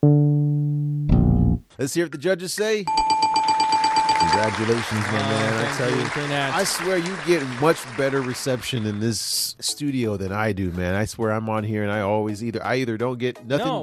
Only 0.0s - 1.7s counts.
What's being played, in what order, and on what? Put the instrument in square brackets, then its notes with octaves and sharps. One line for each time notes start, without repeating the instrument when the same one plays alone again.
[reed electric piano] D3
[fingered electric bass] E1 A#1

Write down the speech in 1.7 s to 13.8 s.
Let's hear what the judges say. Congratulations, my oh, man. I Oh, tell you, you, I swear you get much better reception in this studio than I do, man. I swear I'm on here and I always either I either don't get nothing No,